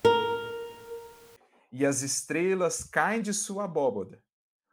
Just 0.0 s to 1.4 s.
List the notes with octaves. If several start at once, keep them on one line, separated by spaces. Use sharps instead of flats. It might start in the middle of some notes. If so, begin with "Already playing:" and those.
A#4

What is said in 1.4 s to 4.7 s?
e as estrelas caem de sua abóboda.